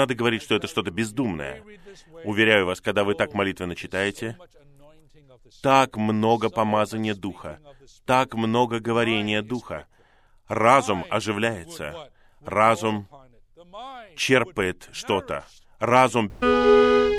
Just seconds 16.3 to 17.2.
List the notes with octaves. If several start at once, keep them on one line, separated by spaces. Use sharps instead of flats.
B3 G#4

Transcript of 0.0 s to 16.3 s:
надо говорить, что это что-то бездумное. Уверяю вас, когда вы так молитвенно читаете, так много помазания Духа, так много говорения Духа. Разум оживляется, разум черпает что-то, разум